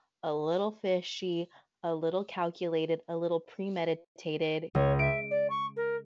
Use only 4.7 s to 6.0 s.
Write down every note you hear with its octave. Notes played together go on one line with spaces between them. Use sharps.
C#2 C#5
E5 D7
D5
C#6
A#4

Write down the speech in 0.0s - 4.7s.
a little fishy, a little calculated, a little premeditated.